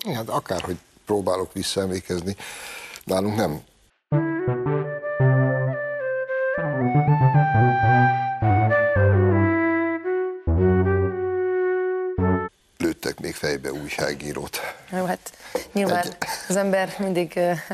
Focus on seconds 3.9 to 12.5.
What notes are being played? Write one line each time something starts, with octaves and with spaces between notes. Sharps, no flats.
D3 E4
F#4
B2
D3 G4
D5
D5
C3
E5
D5
C5
C5
E3 D5
D3
C3
B2 F#5
D3
D3 A5
C3
D3 G5
A2
B2
A2
B2
A2 F#5
G2
A2
D5
G2 C5
F#4
E4
F#4
E2
F#2 F#4
G4
F#4
F#2 A4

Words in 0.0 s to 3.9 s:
Hát akárhogy próbálok visszaemlékezni, nálunk nem